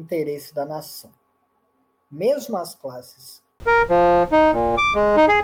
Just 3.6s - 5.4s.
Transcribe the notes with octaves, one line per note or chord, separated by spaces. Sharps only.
A#4
F3
D#4
A#2
D6
G#3
D#4
G#4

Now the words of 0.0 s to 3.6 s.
interesse da nação, mesmo as classes